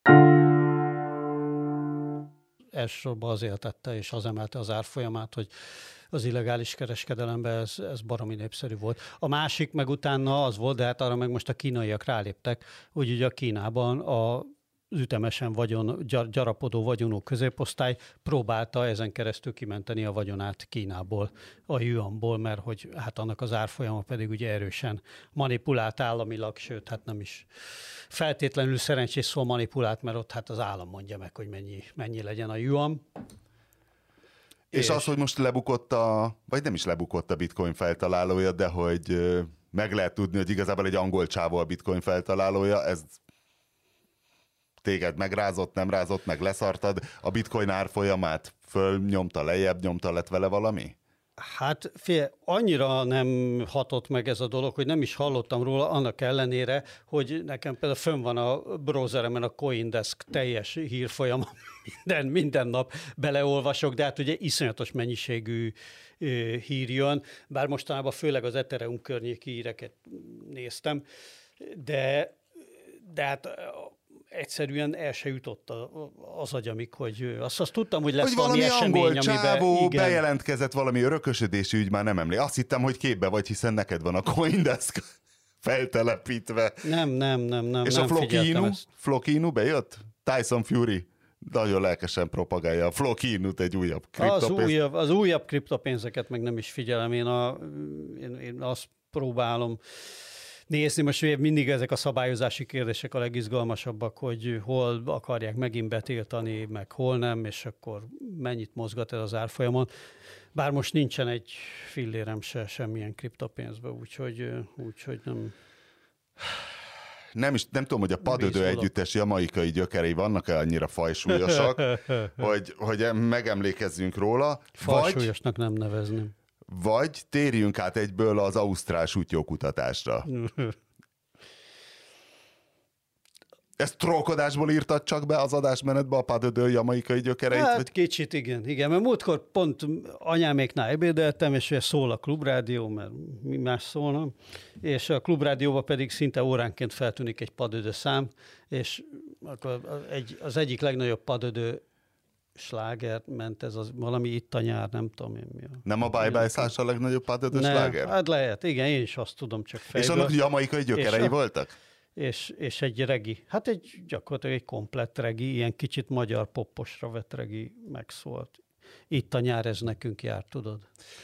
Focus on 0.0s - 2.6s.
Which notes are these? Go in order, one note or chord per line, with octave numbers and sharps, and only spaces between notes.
D3 F4 F#5 F6 A#6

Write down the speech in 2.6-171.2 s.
elsősorban az éltette, és az emelte az árfolyamát, hogy az illegális kereskedelemben ez, ez baromi népszerű volt. A másik meg utána az volt, de hát arra meg most a kínaiak ráléptek, hogy ugye a Kínában a ütemesen vagyon, gyarapodó vagyonú középosztály próbálta ezen keresztül kimenteni a vagyonát Kínából, a yuanból, mert hogy hát annak az árfolyama pedig ugye erősen manipulált államilag, sőt, hát nem is feltétlenül szerencsés szó manipulált, mert ott hát az állam mondja meg, hogy mennyi, mennyi legyen a yuan. És, és az, hogy most lebukott a, vagy nem is lebukott a bitcoin feltalálója, de hogy meg lehet tudni, hogy igazából egy angol csávó a bitcoin feltalálója, ez téged megrázott, nem rázott, meg leszartad, a bitcoin árfolyamát fölnyomta, lejjebb nyomta, lett vele valami? Hát fél, annyira nem hatott meg ez a dolog, hogy nem is hallottam róla, annak ellenére, hogy nekem például fönn van a browseremen a Coindesk teljes hírfolyama, minden, minden nap beleolvasok, de hát ugye iszonyatos mennyiségű hír jön, bár mostanában főleg az Ethereum környéki híreket néztem, de de hát egyszerűen el se jutott az agyamik, hogy azt, azt tudtam, hogy lesz hogy valami, valami esemény, angol csávó amiben, igen. bejelentkezett valami örökösödési ügy, már nem emlékszem. Azt hittem, hogy képbe vagy, hiszen neked van a Coindesk feltelepítve. Nem, nem, nem, nem. És nem a Flokinu? Flokinu bejött? Tyson Fury nagyon lelkesen propagálja a Flokinut egy újabb kriptopénz. Az újabb, az újabb kriptopénzeket meg nem is figyelem. Én, a, én, én azt próbálom nézni. Most mindig ezek a szabályozási kérdések a legizgalmasabbak, hogy hol akarják megint betiltani, meg hol nem, és akkor mennyit mozgat ez az árfolyamon. Bár most nincsen egy fillérem se semmilyen kriptopénzbe, úgyhogy, úgyhogy nem nem, is, nem tudom, hogy a padödő együttes jamaikai gyökerei vannak-e annyira fajsúlyosak, hogy, hogy megemlékezzünk róla. Fajsúlyosnak vagy, nem nevezném. Vagy térjünk át egyből az ausztrál sutyókutatásra. Ezt trollkodásból írtad csak be az adásmenetbe a padödő jamaikai gyökereit? Hát vagy? kicsit igen, igen, mert múltkor pont anyáméknál ebédeltem, és szól a klubrádió, mert mi más szólna, és a klubrádióban pedig szinte óránként feltűnik egy padödő szám, és akkor egy, az egyik legnagyobb padödő sláger ment, ez az valami itt a nyár, nem tudom én mi. A, nem a Bye Bye Száss a legnagyobb padödő sláger? Hát lehet, igen, én is azt tudom csak fejből. És annak jamaikai gyökerei és voltak? És, és egy regi, hát egy gyakorlatilag egy komplett regi, ilyen kicsit magyar popposra vett regi megszólt. Itt a nyár ez nekünk jár, tudod.